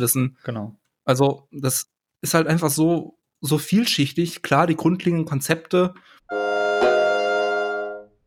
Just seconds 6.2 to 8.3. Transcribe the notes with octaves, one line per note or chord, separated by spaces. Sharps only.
G#2 F5
F#4 B4 D#5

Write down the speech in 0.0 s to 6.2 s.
wissen. Genau. Also, das ist halt einfach so, so vielschichtig. Klar, die grundlegenden Konzepte,